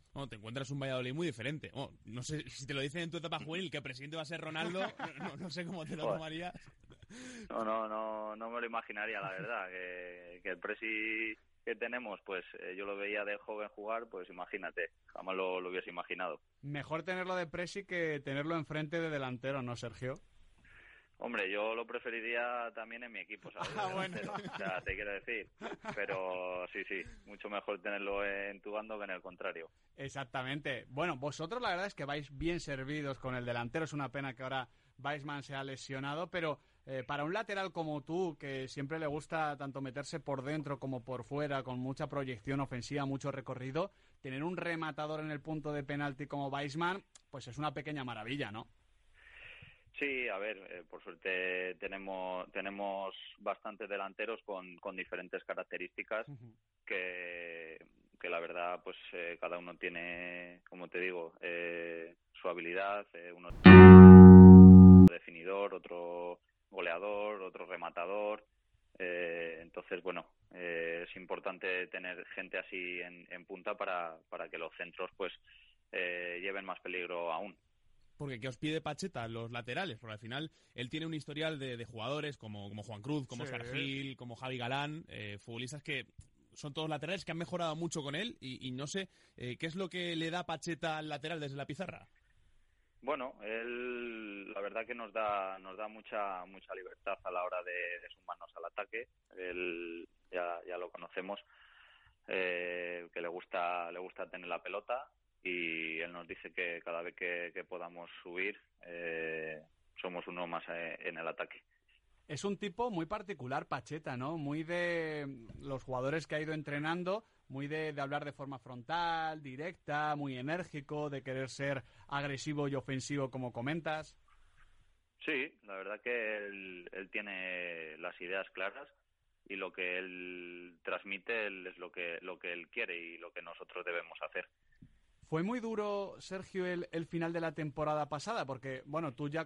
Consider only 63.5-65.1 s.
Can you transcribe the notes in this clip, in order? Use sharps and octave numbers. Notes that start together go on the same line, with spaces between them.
F#2